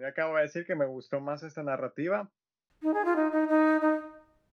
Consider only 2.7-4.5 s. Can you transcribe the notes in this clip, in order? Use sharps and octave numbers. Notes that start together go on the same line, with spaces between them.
D#4
G#4
F4
D#4
D#4
D#4
D#4